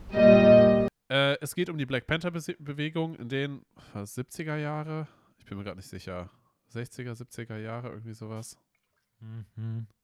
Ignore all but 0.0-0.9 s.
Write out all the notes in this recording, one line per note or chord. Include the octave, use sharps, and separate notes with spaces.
A#2 G3 D#5